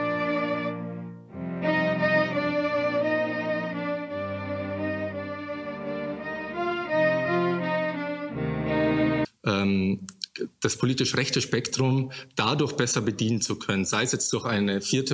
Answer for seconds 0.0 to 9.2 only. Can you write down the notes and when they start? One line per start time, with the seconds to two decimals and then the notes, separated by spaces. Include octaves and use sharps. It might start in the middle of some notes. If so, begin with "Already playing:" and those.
Already playing: A#2 F3 A#3 D4 D5
1.30 F2 C3 G3
1.64 D#4 D#5
1.99 D#4 D#5
2.34 D4 D5
2.69 A#2 F3 C4
3.04 D#4 D#5
3.75 D4 D5
4.09 G2 D#3 G3 C4 D4 D5
4.80 D#4 D#5
5.15 D4 D5
5.51 D2 D3 G3 A#3
5.85 D4 D5
6.21 D#4 D#5
6.55 F4 F5
6.90 C3 F3 C4 D#4 D#5
7.26 F3 F4
7.61 D#4
7.97 D4
8.30 D2 C3 D#3 A#3
8.66 D#4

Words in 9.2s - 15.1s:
ähm, das politisch rechte Spektrum dadurch besser bedienen zu können, sei es jetzt durch eine vierte